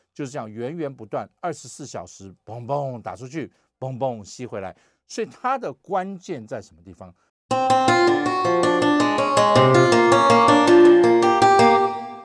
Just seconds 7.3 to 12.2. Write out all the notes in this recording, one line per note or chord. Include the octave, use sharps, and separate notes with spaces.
C4
C4
F4
D3
F#4
F3
D4
D4
G#3
C#4
G#3
C3
F4
A#3
C#4
A#3
D4
F3
A#2
A#3
G4
G4
A#3